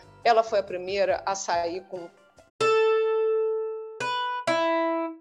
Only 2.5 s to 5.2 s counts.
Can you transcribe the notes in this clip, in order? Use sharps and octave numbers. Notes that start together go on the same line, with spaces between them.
A4
B4
E4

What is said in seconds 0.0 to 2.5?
ela foi a primeira a sair com